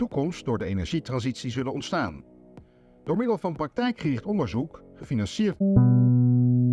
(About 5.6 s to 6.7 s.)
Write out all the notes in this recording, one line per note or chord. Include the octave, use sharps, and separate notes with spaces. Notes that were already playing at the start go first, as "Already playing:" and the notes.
Already playing: G3
B2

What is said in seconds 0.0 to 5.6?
toekomst door de energietransitie zullen ontstaan? Door middel van praktijkgericht onderzoek, gefinancierd